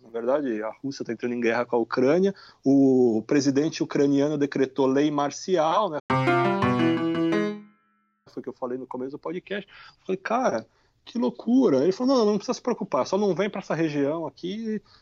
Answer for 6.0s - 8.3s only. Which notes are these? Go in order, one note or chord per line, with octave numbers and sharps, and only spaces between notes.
C3
F4
G3
B2
E3
E3
E3
G#3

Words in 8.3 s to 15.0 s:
Foi o que eu falei no começo do podcast. Eu falei, cara, que loucura. Ele falou, não, não precisa se preocupar, só não vem para essa região aqui.